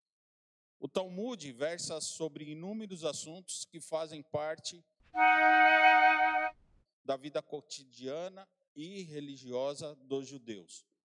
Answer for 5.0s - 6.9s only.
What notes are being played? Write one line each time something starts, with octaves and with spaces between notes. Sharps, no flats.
D#4 F#5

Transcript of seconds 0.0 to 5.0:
O Talmud versa sobre inúmeros assuntos que fazem parte